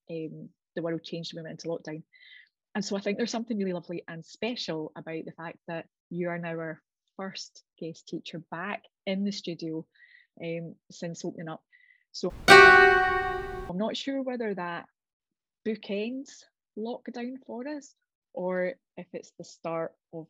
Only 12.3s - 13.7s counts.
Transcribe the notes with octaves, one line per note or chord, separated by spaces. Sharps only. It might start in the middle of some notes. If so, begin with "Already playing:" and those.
F#4 G4 F#5